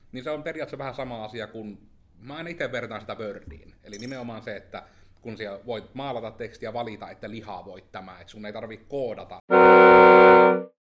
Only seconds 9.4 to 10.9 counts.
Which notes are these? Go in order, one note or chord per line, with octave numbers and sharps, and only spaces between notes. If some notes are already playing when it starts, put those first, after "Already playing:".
F#3 C4 A#4 B4 D5